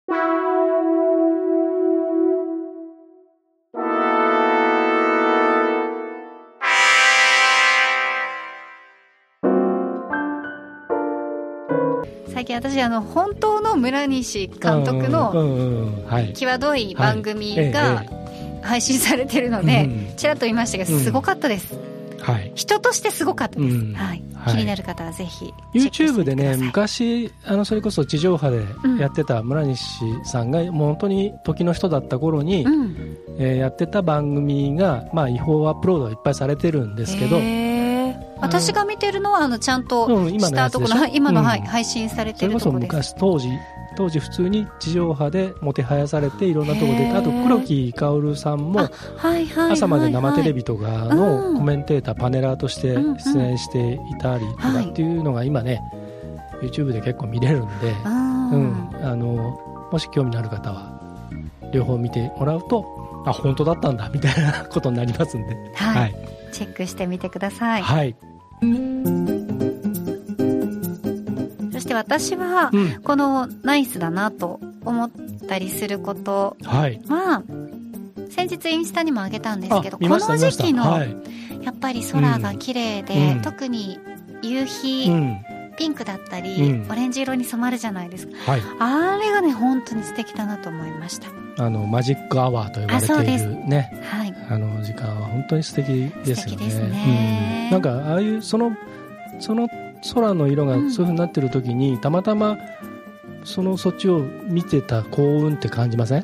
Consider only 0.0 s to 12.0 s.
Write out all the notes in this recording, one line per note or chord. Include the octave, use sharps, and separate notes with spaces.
E4 F#4
A#3 B3 D#4 E4 F#4 A4
G3 B3 C4 E4 G4
G3 A#3 C4 D#4 F4 F#4
D4 E6 G6
F#6
D4 F4 A4 A#4 D5
D#3 C#4 B4 C5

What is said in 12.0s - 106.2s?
最近私あの本当の村西監督うのんうんうん。はい。際どい番組がええ配信されてるのでうん。ちらっと言いましたがうん。すごかったです、はい。人としてすごかったです、うん。はい、はい。気になる方はぜひ YouTube でね昔あのそれこそ地上波でうん。やってた村西さんがもう本当に時の人だった頃に、うん。えーやってた番組が、まあ、違法アップロードいっぱいされてるんですけど、へー私が見てるのはあのちゃんとしたところ、やつでしょ？はい今の、うん。はい配信されてるところです。昔当時当時普通に地上波でもてはやされていろんなところであと黒木薫さんも朝まで生テレビとかうん。のコメンテーター、パネラーとして出演していたりとかっていうのが今ね YouTube で結構見れるんで、うん、うん、あのもし興味のある方は 両方見てもらうとあ本当だったんだみたいなことになりますんで、はい、はい。チェックしてみてください、はいそして私は、このナイスだなと思ったりすることは、先日インスタにもあげたんですけどこの時期の、やっぱり空が綺麗で、特に夕日ピンクだったり、うんオレンジ色に染まるじゃないですか。はい。あれがね、本当に素敵だなと思いました。あの、マジックアワーと呼ばれているね。はい。あの時間は本当に素敵ですよね。すねうん、なんかああいうそのその空の色がうんそういう風になってる時に、たまたまそのそっちを見てた幸運って感じません？